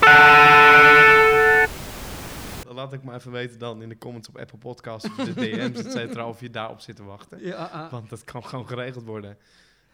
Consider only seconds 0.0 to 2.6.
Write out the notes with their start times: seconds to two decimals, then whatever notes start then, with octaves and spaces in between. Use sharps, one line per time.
0.03 A4 F#5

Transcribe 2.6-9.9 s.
Dan laat ik maar even weten dan in de comments op Apple Podcasts of de DM's, et cetera, of je daarop zit te wachten. Ja, ah. Want dat kan gewoon geregeld worden.